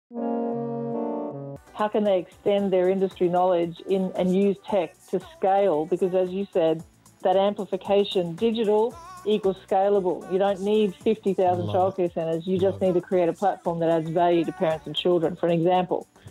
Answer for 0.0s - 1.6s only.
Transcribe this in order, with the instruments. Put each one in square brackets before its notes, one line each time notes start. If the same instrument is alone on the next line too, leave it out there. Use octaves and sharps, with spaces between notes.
[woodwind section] F3 G#3 C#4 [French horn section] A#3
[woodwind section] C#3
F#3 A3 D4
C#3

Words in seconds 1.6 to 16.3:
how can they extend their industry knowledge in and use tech to scale? Because as you said, that amplification, digital equals scalable. You don't need 50,000 childcare centres. You just need to create a platform that adds value to parents and children, for an example.